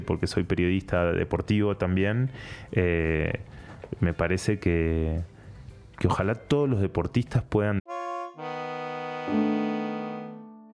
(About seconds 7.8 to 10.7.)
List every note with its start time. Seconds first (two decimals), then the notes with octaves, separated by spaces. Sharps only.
7.88 F4 C#5
8.37 D#3 B3
9.27 A3 D4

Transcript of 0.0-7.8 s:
porque soy periodista deportivo también. Eh, me parece que, ojalá todos los deportistas puedan